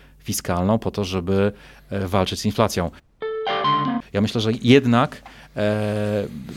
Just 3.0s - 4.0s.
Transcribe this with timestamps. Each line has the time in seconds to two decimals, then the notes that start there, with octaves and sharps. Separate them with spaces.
3.22 A4
3.47 G4 A4 D5 F5 G5
3.64 C#2 D3 C6
3.85 A#3 C4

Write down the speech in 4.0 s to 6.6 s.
Ja myślę, że jednak e,